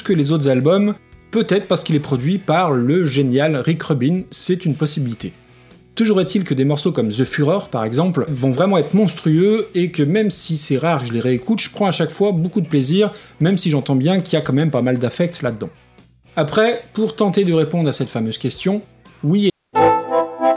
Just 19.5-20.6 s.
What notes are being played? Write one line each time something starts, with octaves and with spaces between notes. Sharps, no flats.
A2 E3 C4 A4
E3 C4 E4
C4 E4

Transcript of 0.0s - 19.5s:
que les autres albums, peut-être parce qu'il est produit par le génial Rick Rubin, c'est une possibilité. Toujours est-il que des morceaux comme The Führer, par exemple, vont vraiment être monstrueux et que même si c'est rare que je les réécoute, je prends à chaque fois beaucoup de plaisir, même si j'entends bien qu'il y a quand même pas mal d'affect là-dedans. Après, pour tenter de répondre à cette fameuse question, oui,